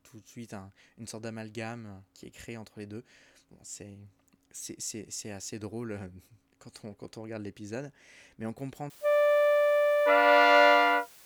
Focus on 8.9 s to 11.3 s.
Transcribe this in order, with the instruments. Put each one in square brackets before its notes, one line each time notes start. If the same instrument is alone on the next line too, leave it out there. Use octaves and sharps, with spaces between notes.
[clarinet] D5
[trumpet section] D4 B4 F5